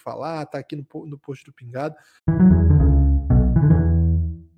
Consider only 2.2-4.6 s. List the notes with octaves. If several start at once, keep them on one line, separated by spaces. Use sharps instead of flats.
E3
F#3
E2 E3
D3
C#2 C#3
B1 B2
E3
D3
E2 E3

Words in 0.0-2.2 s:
falar, tá aqui no, no post do Pingado,